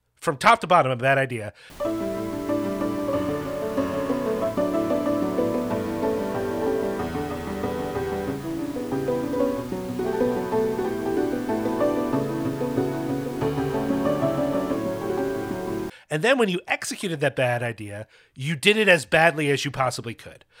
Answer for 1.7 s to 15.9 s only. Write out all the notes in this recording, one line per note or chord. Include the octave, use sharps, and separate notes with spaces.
D5
A2 E4 E5
G3
A2
D4
A2 D4 D5
G3
A2 D4 D5
D4
C#5
F#2 D4 D5
D3
C#4
A3
F#2 C#4 C#5
D3
B3 C#4 B4
A3
A2 E4 E5
F#3 D4 D5
A2 E4 E5
B3 D4 D5
A2 D4 D5
F#3
A2 B3 B4
B3
G2 A3 A4
E3
A3 C#4 A4
G3
G2 G4
E3
A4
C#4 G4
G3
E2
D3
E2
G3
E2 B3 B4
D3
E2 G4
G3
C#3
E3
D4
B3
C#3 G4
E3 B3 B4
D4
B4
B3 C#4 C#5
B2
F#3
B2
F#4
A3 G4
A4
B2 B3 B4
F#3
B2 A3 A4
A3
F#4
A2 G4
E3
G4
D4 F#4
B3
A2 A3 A4
E3 B3 B4
D4 D5
B3
C#3 A3 A4
E3
C#3
B3
C#3 F#4
E3
C#3
B3
D2 A3 A4
C#3 G4
A3 C#4 A4
F#3 C#4 C#5
D2 D4 D5
C#3 E4 E5
C#4 D4 D5
F#3 D4 D5
A2 C#4 C#5
F#3
A2 G4
F#4
C#4 G4
A2
F#3
A2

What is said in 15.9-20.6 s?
And then when you executed that bad idea, you did it as badly as you possibly could.